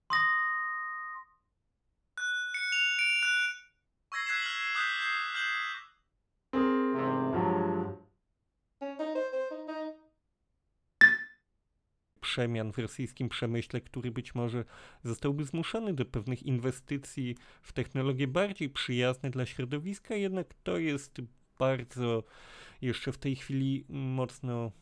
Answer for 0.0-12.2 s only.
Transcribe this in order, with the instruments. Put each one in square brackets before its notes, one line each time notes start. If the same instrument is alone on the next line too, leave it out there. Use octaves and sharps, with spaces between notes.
[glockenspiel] C6 D#6 A#6
[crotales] F#6
C#7
F7
D7
F#6
C#6 E6 G#6 A#6 C7
E6 F#6 G#6 B6 C7 E7
F6 F7 F#7
D6 D#6 F#6 G6 B6
G6 C7
F6 G6 F#7
[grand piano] C4 G#4 A#4
[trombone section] A1 G#2 C3
[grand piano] G2 F3 G#3 [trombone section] F#3
[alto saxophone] C#4
D#4
C5
C5
D#4
D#4
[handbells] A6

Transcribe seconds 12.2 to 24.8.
przemian w rosyjskim przemyśle, który być może zostałby zmuszony do pewnych inwestycji w technologie bardziej przyjazne dla środowiska, jednak to jest bardzo jeszcze w tej chwili mocno